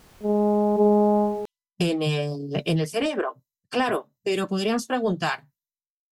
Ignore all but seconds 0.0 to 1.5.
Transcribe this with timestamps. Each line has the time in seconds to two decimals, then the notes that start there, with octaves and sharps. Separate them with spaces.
0.24 G#3
0.78 G#3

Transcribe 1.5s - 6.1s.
en el, en el cerebro. Claro, pero podríamos preguntar,